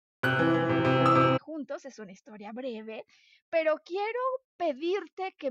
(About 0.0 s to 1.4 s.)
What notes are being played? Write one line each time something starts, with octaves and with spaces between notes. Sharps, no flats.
C3 F#6
E3
E3
C3
C3
E3
E6
C3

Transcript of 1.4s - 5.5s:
juntos, es una historia breve, pero quiero pedirte que